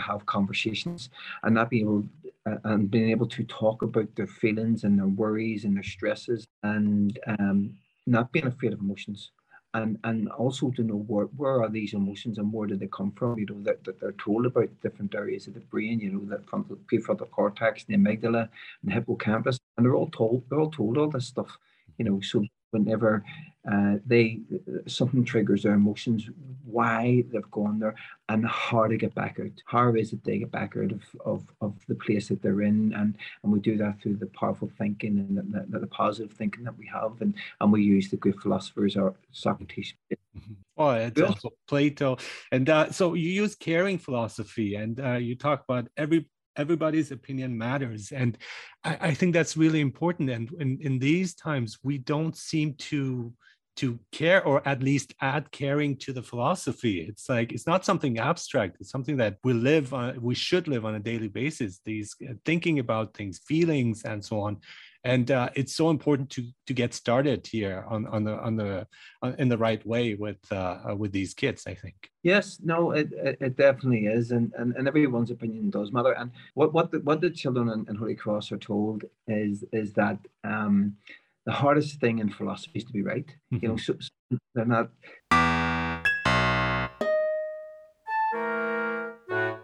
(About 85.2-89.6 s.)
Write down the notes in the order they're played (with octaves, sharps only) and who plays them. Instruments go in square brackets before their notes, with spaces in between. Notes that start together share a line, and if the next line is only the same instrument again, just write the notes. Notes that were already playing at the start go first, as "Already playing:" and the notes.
[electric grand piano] E2 D6 B6
G#6 E7
B1
[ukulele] D#5
[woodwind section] A5
E3 A3 A#3 A#4
A2 F#4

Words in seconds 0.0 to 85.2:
have conversations and not be able uh, and being able to talk about their feelings and their worries and their stresses and um, not being afraid of emotions and and also to know where, where are these emotions and where do they come from? You know that, that they're told about different areas of the brain you know that frontal prefrontal cortex the amygdala and the hippocampus. And they're all told they're all told all this stuff you know so whenever uh, they something triggers their emotions, why they've gone there, and how to get back out. How is it they get back out of, of, of the place that they're in, and and we do that through the powerful thinking and the, the, the positive thinking that we have, and and we use the great philosophers or Socrates. Mm-hmm. Oh, it's also Plato, and uh, so you use caring philosophy, and uh, you talk about every everybody's opinion matters. And I, I, think that's really important. And in, in these times we don't seem to to care or at least add caring to the philosophy. It's like it's not something abstract. It's something that we live on we should live on a daily basis these uh, thinking about things feelings and so on and uh, it's so important to to get started here on on the on the on, in the right way with uh, uh, with these kids i think. Yes. No it, it, it definitely is. And, and and everyone's opinion does matter. And what what the, what the children in, in holy cross are told is is that um the hardest thing in philosophy is to be right. Mm-hmm. you know so, so they're not